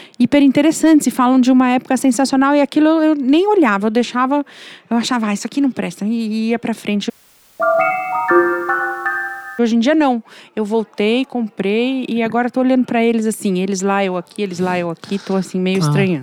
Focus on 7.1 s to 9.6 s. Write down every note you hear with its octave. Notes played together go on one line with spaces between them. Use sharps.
E5 F5 D6 F6
F#5 D#6 C7 C#7 E7
A#5 D#6
F4 C5 D6 F6 G6 A6
G5 C#6 E6 F#6 A6
G5 D#6 G6 A6